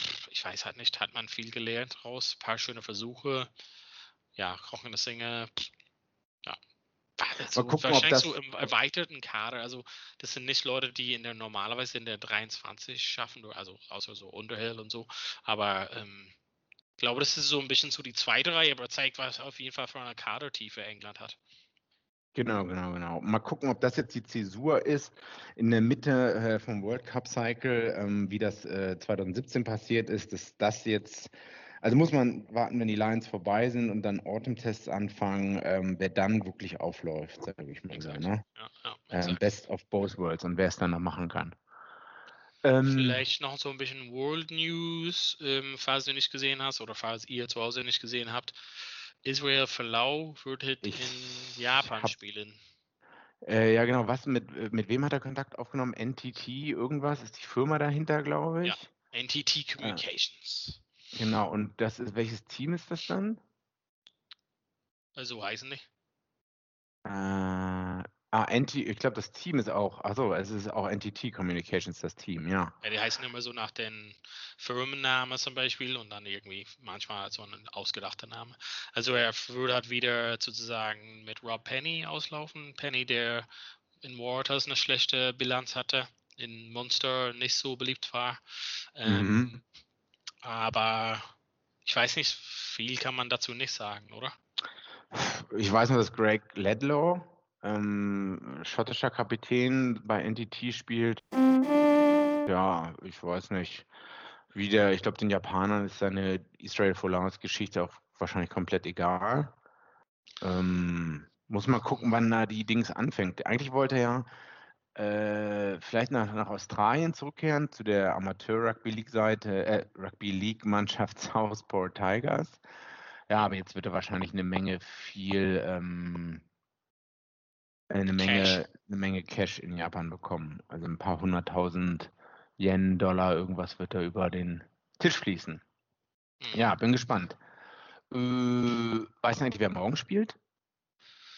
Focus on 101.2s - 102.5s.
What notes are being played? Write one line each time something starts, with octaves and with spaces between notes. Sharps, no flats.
C4
D4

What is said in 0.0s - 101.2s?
ich weiß halt nicht, hat man viel gelernt raus. Ein paar schöne Versuche. Ja, Kochende Singe. Ja. Also, gucken, wahrscheinlich das, so im erweiterten Kader. Also, das sind nicht Leute, die in der normalerweise in der 23 schaffen, also außer so Underhill und so. Aber ähm, glaube, das ist so ein bisschen so die zweite Reihe, aber zeigt, was auf jeden Fall von einer Kadertiefe England hat. Genau, genau, genau. Mal gucken, ob das jetzt die Zäsur ist in der Mitte äh, vom World Cup Cycle, ähm, wie das äh, 2017 passiert ist, dass das jetzt, also muss man warten, wenn die Lines vorbei sind und dann Autumn-Tests anfangen, ähm, wer dann wirklich aufläuft, sage ich mal so. Ne? Ja, ja, Ähm, best of both worlds und wer es dann noch machen kann. Ähm, Vielleicht noch so ein bisschen World News, ähm, falls du nicht gesehen hast oder falls ihr zu Hause nicht gesehen habt. Israel Folau wird in Japan hab- spielen. Äh, ja, genau. Was mit, mit wem hat er Kontakt aufgenommen? NTT, irgendwas? Ist die Firma dahinter, glaube ich? Ja. NTT Communications. Genau. Und das ist, welches Team ist das dann? Also so heißen die. Äh, ah, NT, ich glaube, das Team ist auch, achso, es ist auch NTT Communications, das Team, ja. Ja, die heißen immer so nach den Firmennamen zum Beispiel und dann irgendwie manchmal so ein ausgedachter Name. Also er würde halt wieder sozusagen mit Rob Penny auslaufen. Penny, der in Waters eine schlechte Bilanz hatte, in Monster nicht so beliebt war. Ähm, Mhm. Aber ich weiß nicht, viel kann man dazu nicht sagen, oder? Ich weiß nur, dass Greg Ledlow, ähm, schottischer Kapitän bei NTT spielt.